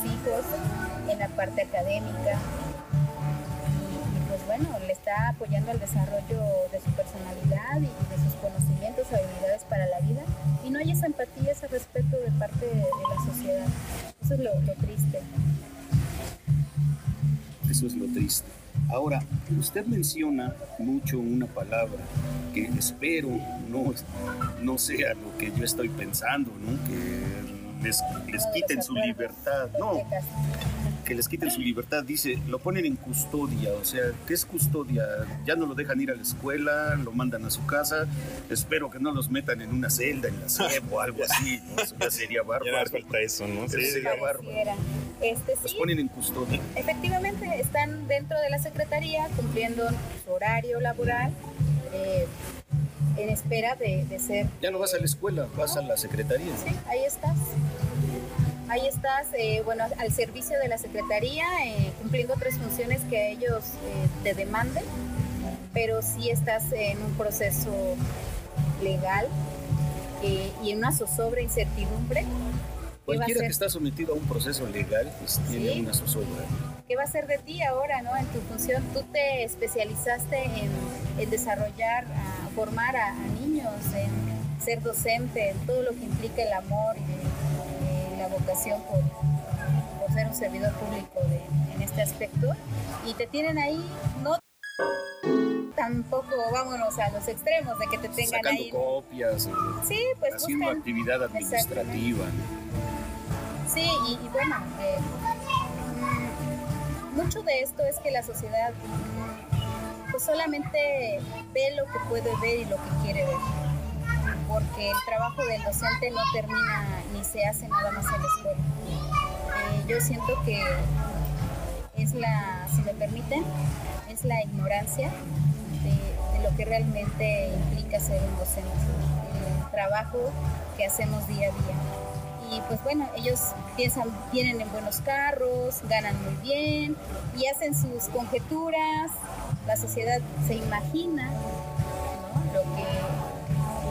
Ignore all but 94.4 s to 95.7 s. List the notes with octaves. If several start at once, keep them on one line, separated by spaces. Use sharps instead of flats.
G#6
G4 C5 C#5 A#5 D6
E3 A3 C4 F#4 G#4